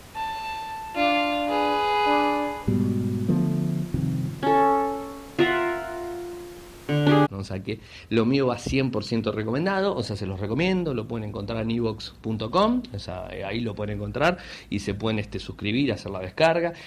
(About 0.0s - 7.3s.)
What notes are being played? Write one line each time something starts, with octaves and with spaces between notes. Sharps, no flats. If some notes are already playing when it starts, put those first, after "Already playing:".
A5
D4 F4
G#4 B4
D4
G#2 B2 G3
D3 F3 A3 B3
G2 C3 D#3 F3
C#4 A4
F4 A#4 E5 F#5
D3
D4 G4 G#4